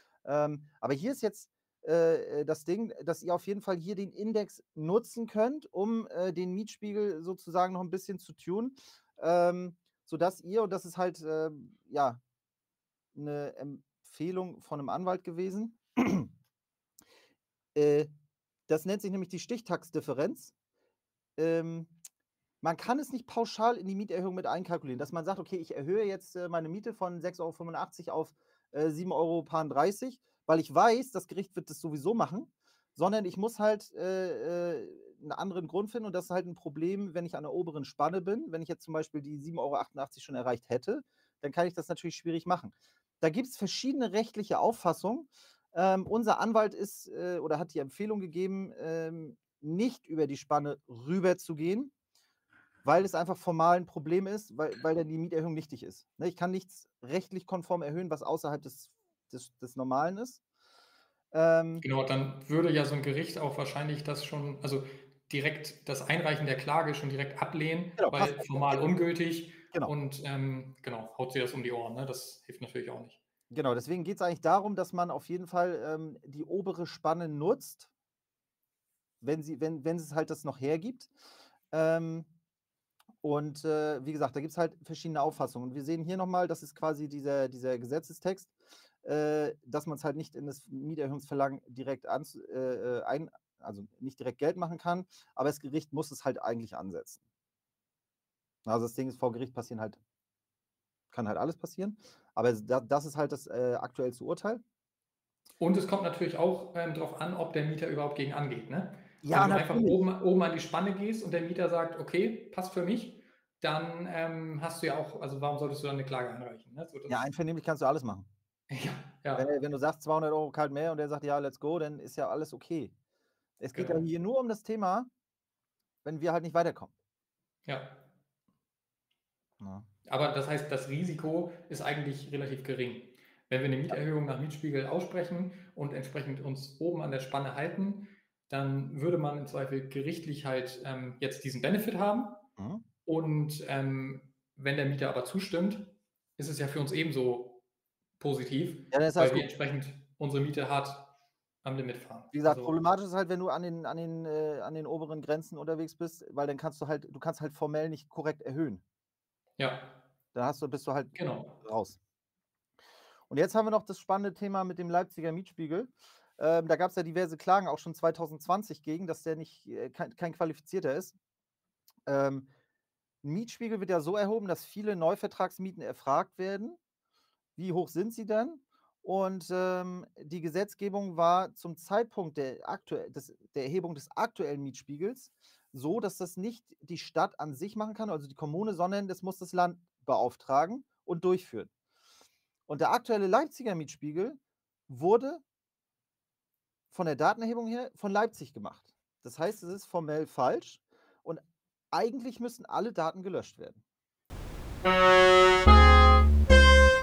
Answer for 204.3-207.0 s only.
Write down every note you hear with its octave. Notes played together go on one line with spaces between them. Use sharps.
F#3
D2 C4 G#4
C#2 C5